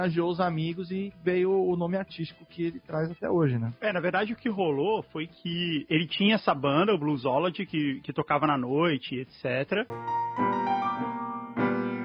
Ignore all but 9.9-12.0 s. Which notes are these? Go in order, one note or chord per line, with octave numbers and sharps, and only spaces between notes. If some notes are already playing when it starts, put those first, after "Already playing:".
Already playing: A#2 A#3 A#5
A#5
A#2 G3 B3 B5
A#5
G5
D6
B2 A#3
A#2 G3 B3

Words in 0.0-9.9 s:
os amigos e veio o nome artístico que ele traz até hoje, né? É, na verdade o que rolou foi que ele tinha essa banda, o Bluesology, que, que tocava na noite, etc.